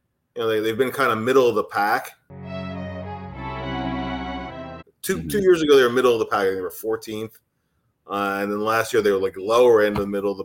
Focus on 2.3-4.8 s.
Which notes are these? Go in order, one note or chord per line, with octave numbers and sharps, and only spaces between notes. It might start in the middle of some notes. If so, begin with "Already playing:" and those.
Already playing: F#2 C#3 F#3
E5
D#5
G#4
C2 C3 F#3 C#4 E4 A4
F#5
F#5
E2 D#3 C4 E5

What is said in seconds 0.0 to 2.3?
you know they, they've been kind of middle of the pack.